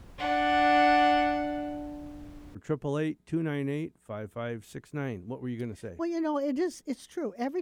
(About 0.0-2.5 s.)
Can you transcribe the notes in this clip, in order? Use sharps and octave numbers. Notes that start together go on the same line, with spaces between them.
D4 F#5